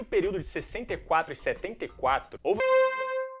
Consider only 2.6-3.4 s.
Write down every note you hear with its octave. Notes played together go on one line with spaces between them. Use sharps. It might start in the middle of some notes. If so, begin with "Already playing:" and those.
Already playing: C5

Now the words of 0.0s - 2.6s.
período de 64 e 74, houve